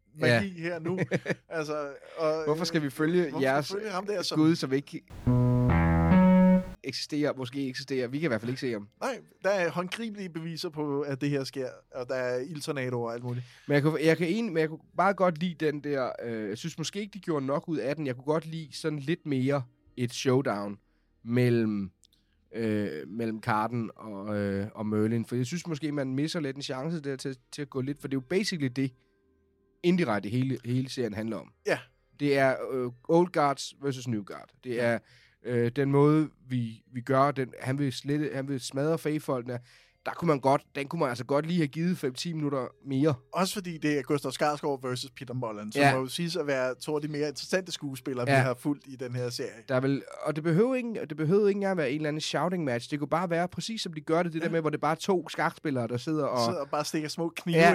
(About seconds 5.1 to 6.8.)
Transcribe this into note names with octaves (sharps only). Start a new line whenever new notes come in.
B2
E2
F#3